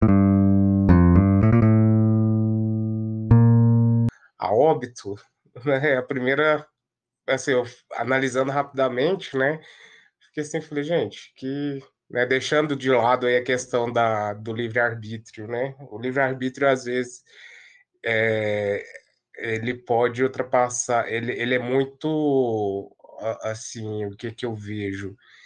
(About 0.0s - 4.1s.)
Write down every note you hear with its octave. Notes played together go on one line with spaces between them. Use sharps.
A2
G2
F2
G2
A2
A#2
A2
A#2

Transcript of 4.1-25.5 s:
a óbito, né? A primeira, assim, eu, analisando rapidamente, né? Fiquei assim, falei, gente, que né, deixando de lado a questão da, do livre-arbítrio, né? O livre-arbítrio, às vezes, é, ele pode ultrapassar, ele, ele é muito, assim, o que, que eu vejo?